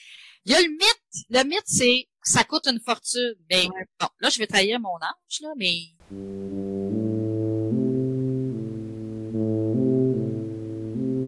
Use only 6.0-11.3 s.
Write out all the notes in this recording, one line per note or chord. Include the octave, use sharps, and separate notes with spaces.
G2
G2
A2
C3
A2
A2
C3
A2
C3